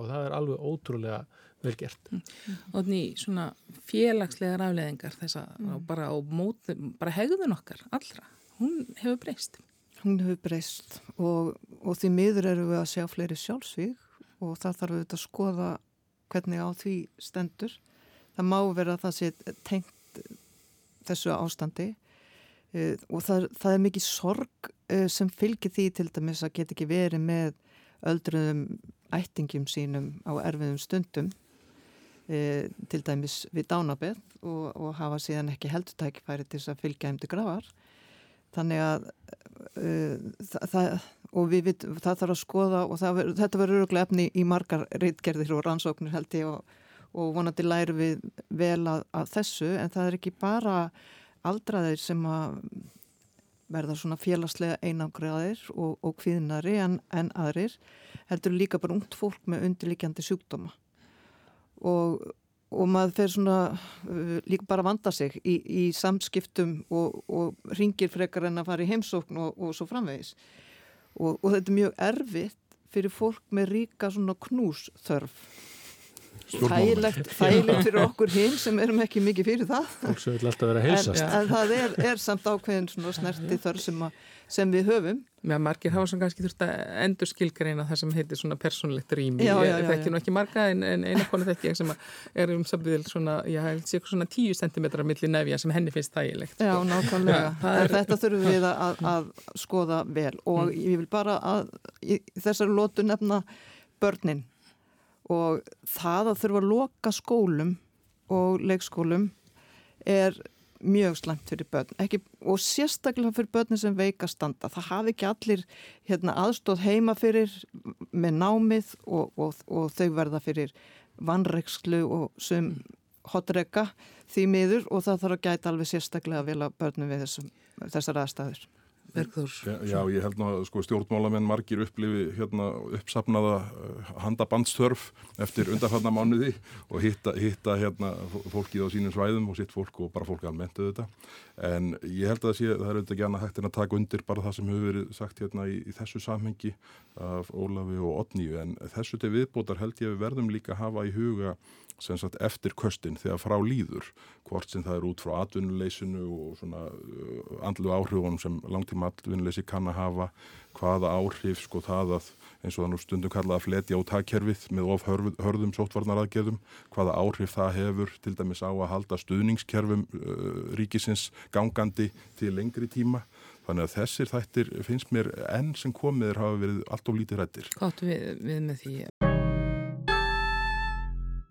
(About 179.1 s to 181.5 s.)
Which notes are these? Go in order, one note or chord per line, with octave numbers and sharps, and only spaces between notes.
G#1 C3 D#3 E3 G3 D#4 C#5
F1 G4 A5 E6 G#6